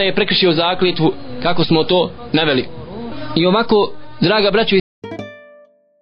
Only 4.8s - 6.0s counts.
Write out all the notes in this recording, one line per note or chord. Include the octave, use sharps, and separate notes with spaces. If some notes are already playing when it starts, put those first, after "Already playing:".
A#4
E4
D5